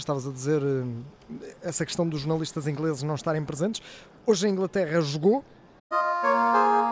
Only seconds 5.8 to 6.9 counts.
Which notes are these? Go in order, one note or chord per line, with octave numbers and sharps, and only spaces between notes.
F4 D#5
A#3 C#5
G#4 C5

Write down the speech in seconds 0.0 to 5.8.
Estavas a dizer eh, essa questão dos jornalistas ingleses não estarem presentes. Hoje a Inglaterra jogou,